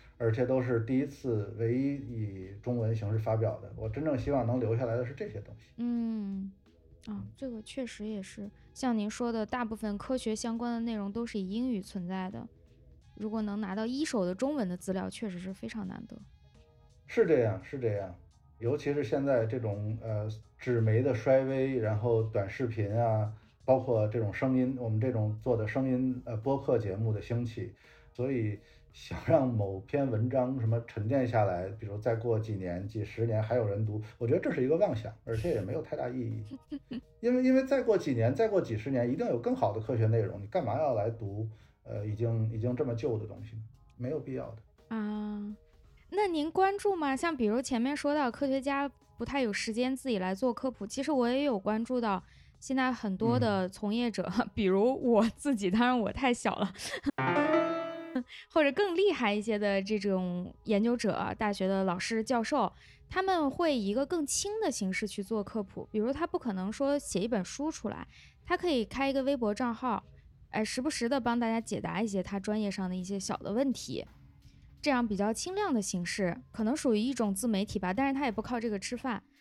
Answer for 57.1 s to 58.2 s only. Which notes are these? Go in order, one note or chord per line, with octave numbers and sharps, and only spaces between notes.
C3
F3
D4
D#4
E4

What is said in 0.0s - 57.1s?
而且都是第一次唯一以中文形式发表的。我真正希望能留下来的是这些东西。嗯，啊，这个确实也是像您说的，大部分科学相关的内容都是以英语存在的。如果能拿到一手的中文的资料，确实是非常难得。是这样，是这样。尤其是现在这种呃纸媒的衰微，然后短视频啊，包括这种声音，我们这种做的声音呃播客节目的兴起，所以想让某篇文章什么沉淀下来，比如再过几年、几十年还有人读，我觉得这是一个妄想，而且也没有太大意义。因为因为再过几年、再过几十年，一定有更好的科学内容，你干嘛要来读呃已经已经这么旧的东西呢？没有必要的啊。那您关注吗？像比如前面说到科学家不太有时间自己来做科普，其实我也有关注到，现在很多的从业者， 比如我自己，当然我太小了，